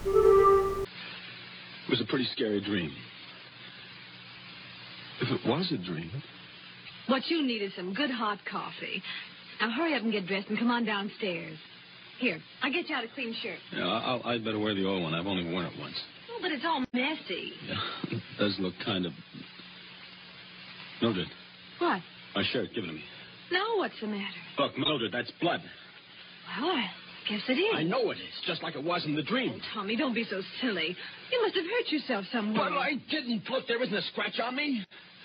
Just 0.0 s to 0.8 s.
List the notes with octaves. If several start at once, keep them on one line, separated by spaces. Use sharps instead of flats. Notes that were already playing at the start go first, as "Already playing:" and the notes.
G4
A4
G4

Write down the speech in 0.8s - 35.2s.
It was a pretty scary dream. If it was a dream, What you need is some good hot coffee. Now hurry up and get dressed and come on downstairs. Here, I'll get you out a clean shirt. yeah, I'll, I'd better wear the old one. I've only worn it once. Oh, but it's all messy. Yeah, it does look kind of. Mildred, What? my shirt, give it to me. Now what's the matter? Look, Mildred, that's blood. Well, I guess it is. I know it is, just like it was in the dream. Oh, Tommy, don't be so silly. You must have hurt yourself somewhere. But I didn't. Look, there isn't a scratch on me.